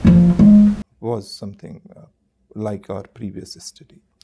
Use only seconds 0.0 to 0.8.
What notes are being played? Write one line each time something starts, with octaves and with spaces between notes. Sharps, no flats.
F#1 F3
G#3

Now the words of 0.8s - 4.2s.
was something uh, like our previous study.